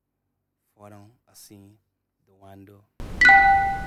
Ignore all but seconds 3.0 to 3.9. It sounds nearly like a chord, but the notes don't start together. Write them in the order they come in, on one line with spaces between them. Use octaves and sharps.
B6 F#6 G5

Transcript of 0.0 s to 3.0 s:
foram assim doando